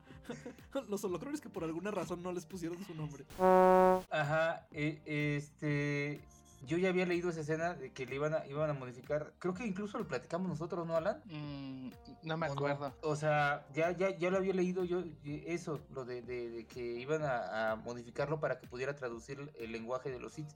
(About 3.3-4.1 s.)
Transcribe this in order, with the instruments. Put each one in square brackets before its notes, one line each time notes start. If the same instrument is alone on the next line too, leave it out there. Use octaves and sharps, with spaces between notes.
[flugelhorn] F#3